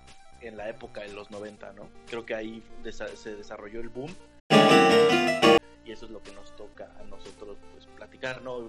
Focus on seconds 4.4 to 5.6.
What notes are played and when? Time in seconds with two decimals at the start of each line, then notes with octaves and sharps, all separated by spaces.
4.51 D2 A2 G3 G#3 C#4 D4
4.68 F#2 C4 E4 G4 F#5
4.90 D3 A3 A#4
5.09 B3 F4
5.27 E5
5.42 A2 G3 A#3 D#4 F4 C#6